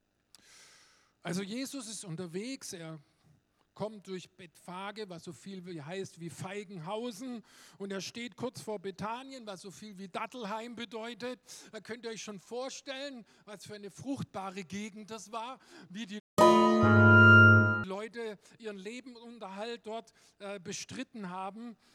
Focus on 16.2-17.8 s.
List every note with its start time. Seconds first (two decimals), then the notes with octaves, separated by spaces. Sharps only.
16.38 A3 F4 D#5 B5
16.83 G#2 F6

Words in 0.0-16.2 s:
Also Jesus ist unterwegs, er kommt durch Bethphage, was so viel wie heißt wie Feigenhausen, und er steht kurz vor Bethanien, was so viel wie Dattelheim bedeutet. Da könnt ihr euch schon vorstellen, was für eine fruchtbare Gegend das war, wie die